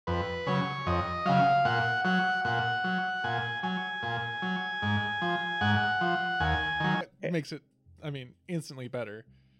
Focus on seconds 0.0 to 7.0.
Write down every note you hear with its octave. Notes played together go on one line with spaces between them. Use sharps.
F2 B4
C#3 F#3 C#5
F2 D#5
C#3 F#3 F5
A#2 F#5
F#3 F#5
A#2 F#5
F#3
A#2 G#5
F#3 G#5
A#2
F#3
G#2
F3
G#2 F#5
F3
D#2 G#5
D#3 F#3